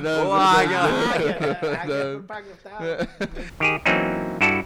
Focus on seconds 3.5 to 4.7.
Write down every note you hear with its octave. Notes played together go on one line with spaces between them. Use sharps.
D#3 G4 G#4
E3 F#3 A#3 C4 C#4 D#4
G2 E4 F#4 A4 D5 A5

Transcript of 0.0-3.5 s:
Das- Ô, águia. Tá.